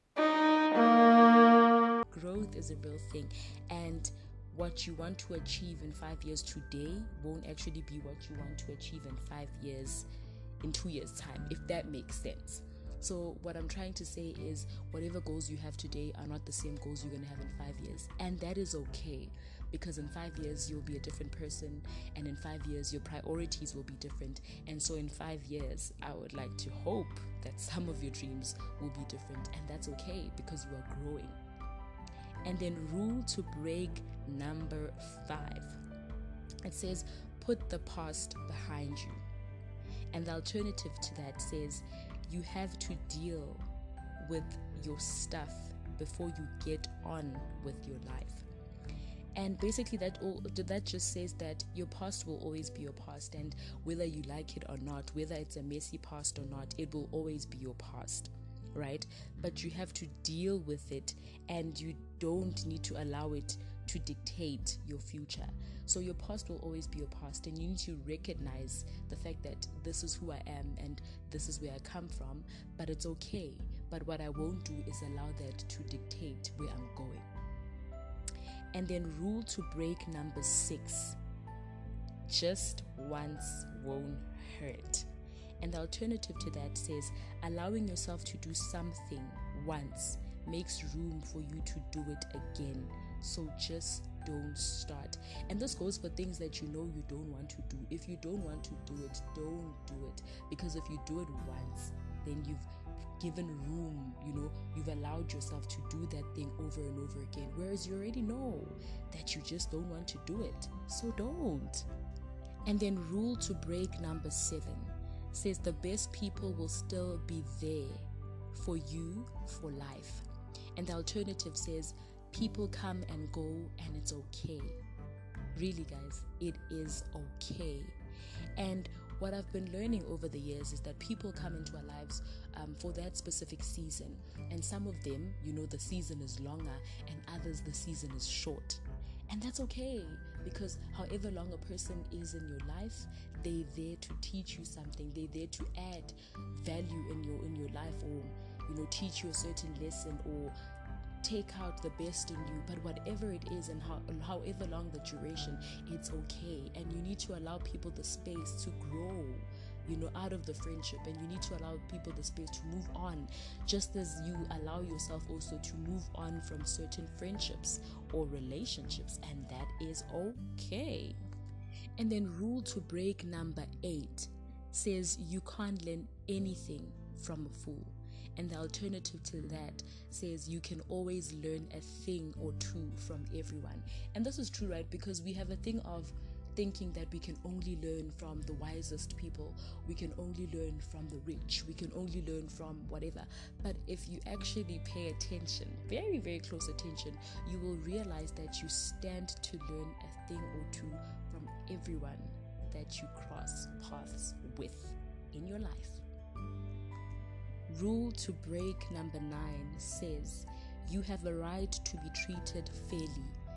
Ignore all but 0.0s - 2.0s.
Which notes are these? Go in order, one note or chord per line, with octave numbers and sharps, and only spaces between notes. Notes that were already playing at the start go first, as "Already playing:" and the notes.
D#4
A#3